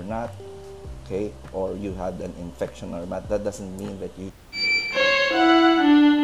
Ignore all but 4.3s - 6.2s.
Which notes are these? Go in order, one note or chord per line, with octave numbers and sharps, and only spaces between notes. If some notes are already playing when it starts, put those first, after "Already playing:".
D7
C5 C#5
E4 F#5
D4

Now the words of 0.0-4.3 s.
not okay? Or you had an infection or not. That doesn't mean that you